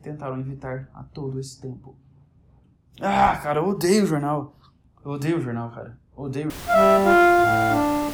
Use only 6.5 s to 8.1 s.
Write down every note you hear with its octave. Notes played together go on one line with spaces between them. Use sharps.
F5
G3 E5
F4 F5
A2
D4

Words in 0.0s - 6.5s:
tentaram evitar há todo esse tempo. Ah, cara, eu odeio o jornal. Eu odeio o jornal, cara. Odeio